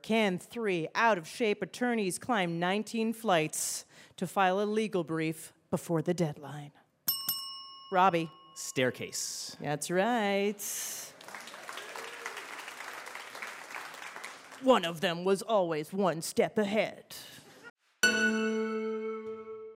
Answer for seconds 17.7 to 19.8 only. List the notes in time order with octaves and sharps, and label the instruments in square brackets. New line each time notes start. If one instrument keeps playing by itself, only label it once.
[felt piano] A3 E7 [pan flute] A4 [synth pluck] F#6